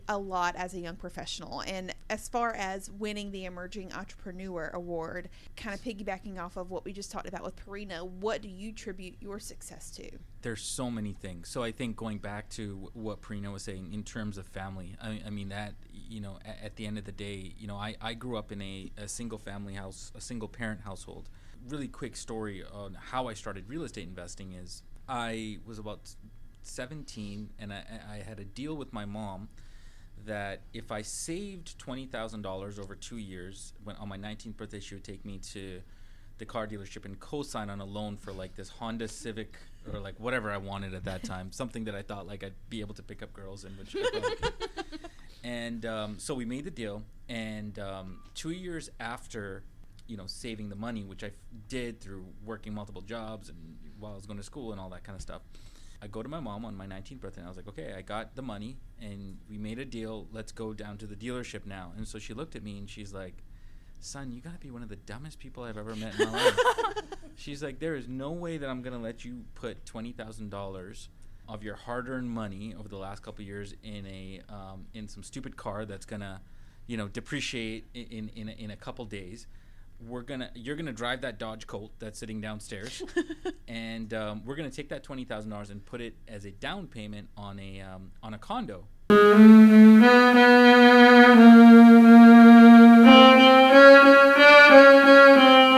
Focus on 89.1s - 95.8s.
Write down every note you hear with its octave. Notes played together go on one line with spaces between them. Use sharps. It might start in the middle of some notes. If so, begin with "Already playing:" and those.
Already playing: G#3
A3
A3
B3
B3
A#3
A#3
C4
C4
C#4
C#4
D4
C#4
C#4
C4